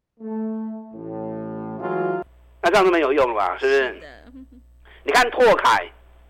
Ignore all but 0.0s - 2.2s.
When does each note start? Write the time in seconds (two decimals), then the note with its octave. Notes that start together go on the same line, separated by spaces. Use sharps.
0.20 A3
0.93 A1 A2
1.78 E3 F#3 G#3 F4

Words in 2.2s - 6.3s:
那这样是没有用了吧？是不是？是。你看拓凯，